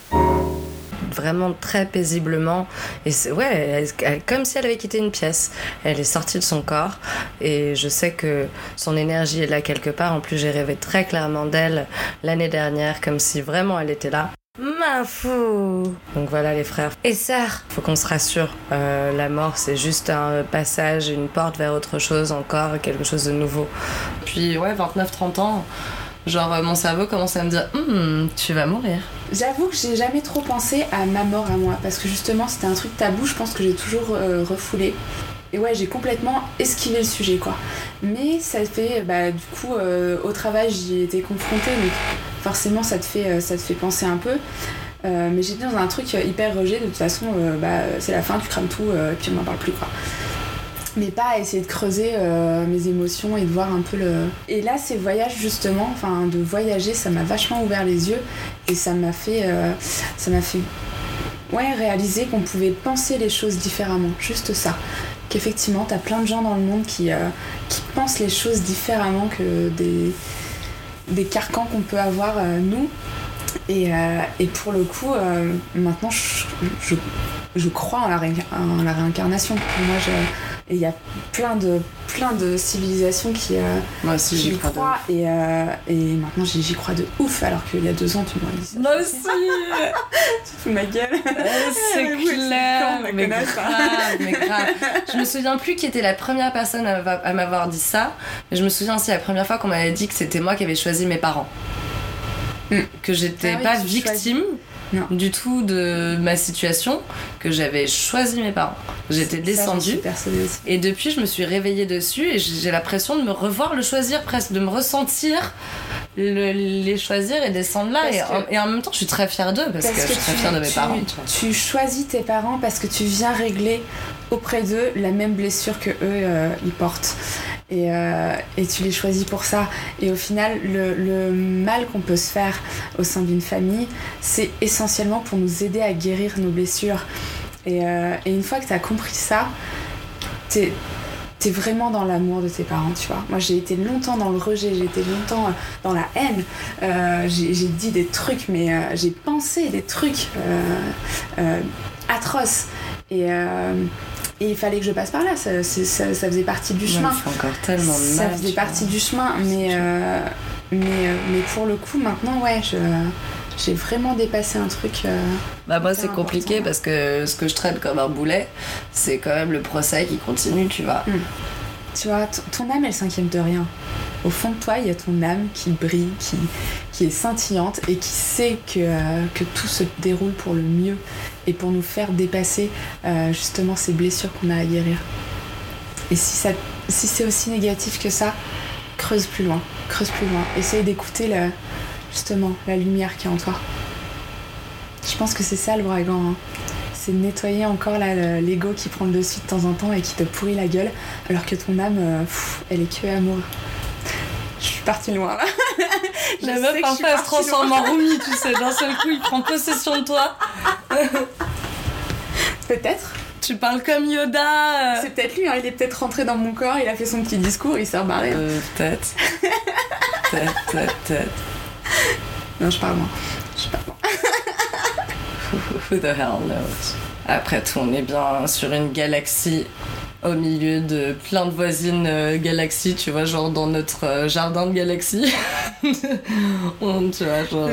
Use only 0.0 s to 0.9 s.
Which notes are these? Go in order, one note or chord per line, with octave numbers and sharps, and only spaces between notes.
D#2 C#3 F#3 A#5